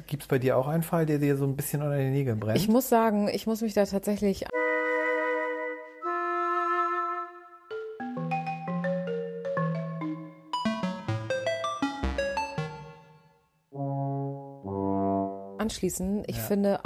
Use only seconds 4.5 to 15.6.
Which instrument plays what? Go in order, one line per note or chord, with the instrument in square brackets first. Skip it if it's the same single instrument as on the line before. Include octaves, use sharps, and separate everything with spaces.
[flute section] D#4 B4 D#5
F4 E6
[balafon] A4
B3
E3
G5
G5
F3
C#5
A#4
C#5
E3
E5
D#4
[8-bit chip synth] B5
A3
F#3
A2
C5
E5
D6
C#4
C2
C#5
A5
D#3
[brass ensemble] C#3
G2